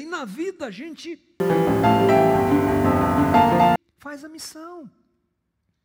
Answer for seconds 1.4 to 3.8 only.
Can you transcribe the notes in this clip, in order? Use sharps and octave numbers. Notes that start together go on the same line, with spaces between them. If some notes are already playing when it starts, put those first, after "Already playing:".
Already playing: F3 G3
E3
A1
A2 F5 A5
G3
E5 G5
E3
G1
D3
G1
F2
G1
D3
A#3 F5 A5
F3
F5 A5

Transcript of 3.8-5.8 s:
faz a missão.